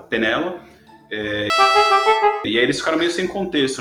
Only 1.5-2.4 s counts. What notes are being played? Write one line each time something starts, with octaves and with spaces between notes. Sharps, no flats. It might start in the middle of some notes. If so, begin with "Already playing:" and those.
Already playing: E5
G4
G#4
G4
A4
G#4